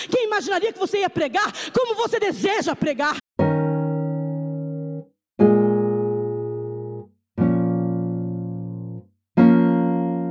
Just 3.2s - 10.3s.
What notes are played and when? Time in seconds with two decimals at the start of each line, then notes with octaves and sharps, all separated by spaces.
3.39 D#3 C#4 A#4 C#5
5.39 A#2 G#3 F4 G#4
7.38 A#2 F3 C#4
9.37 F3 A#3 C#4